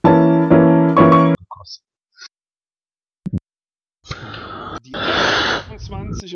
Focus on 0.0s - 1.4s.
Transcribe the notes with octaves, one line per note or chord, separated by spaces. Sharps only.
E3 A#3 C#4 E4 A5
E3 A#3 C#4 E4
E3 A#3 C#4 E4 C#6
C#6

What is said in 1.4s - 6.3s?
gekostet. Die LE25